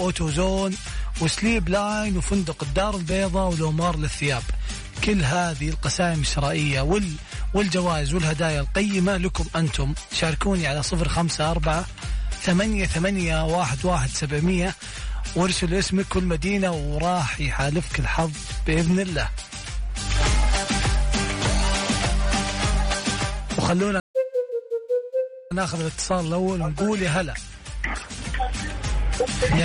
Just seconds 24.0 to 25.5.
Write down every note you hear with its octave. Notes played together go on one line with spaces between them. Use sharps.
C5
B4
A#4
A#4
B4
C5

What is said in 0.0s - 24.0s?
Auto Zone و Sleep Line وفندق الدار البيضاء ولومار للثياب. كل هذه القسائم الشرائية وال والجوائز والهدايا القيمة لكم أنتم. شاركوني على صفر خمسة أربعة ثمانية ثمانية واحد واحد سبعمية. وارسل اسمك والمدينة وراح يحالفك الحظ بإذن الله. وخلونا